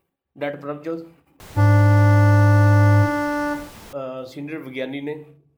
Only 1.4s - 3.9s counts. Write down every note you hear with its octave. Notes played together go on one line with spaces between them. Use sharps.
G#2 D4